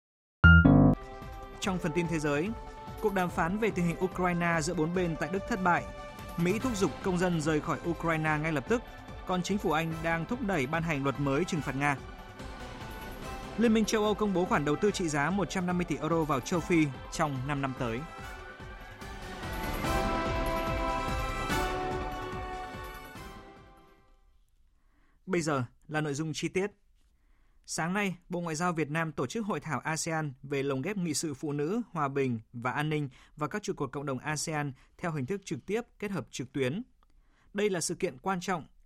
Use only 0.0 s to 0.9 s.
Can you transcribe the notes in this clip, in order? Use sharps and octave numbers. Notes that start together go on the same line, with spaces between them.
E2 F6
G1 C#4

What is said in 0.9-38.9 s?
Trong phần tin thế giới, Cuộc đàm phán về tình hình Ukraine giữa bốn bên tại Đức thất bại. Mỹ thúc giục công dân rời khỏi Ukraine ngay lập tức, còn chính phủ Anh đang thúc đẩy ban hành luật mới trừng phạt Nga. Liên minh châu Âu công bố khoản đầu tư trị giá 150 tỷ euro vào châu Phi trong 5 năm tới. Bây giờ là nội dung chi tiết. Sáng nay, Bộ Ngoại giao Việt Nam tổ chức hội thảo ASEAN về lồng ghép nghị sự phụ nữ, hòa bình và an ninh và các trụ cột cộng đồng ASEAN theo hình thức trực tiếp kết hợp trực tuyến. Đây là sự kiện quan trọng